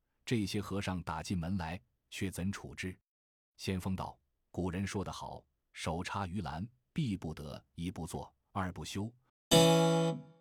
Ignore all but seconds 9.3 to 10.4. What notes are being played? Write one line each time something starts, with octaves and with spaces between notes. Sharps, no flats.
E3 C#4 D5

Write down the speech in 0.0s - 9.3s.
：“这些和尚打进门来，却怎处置？”先锋道：“古人说得好。”手插鱼篮，必不得一不做，二不休。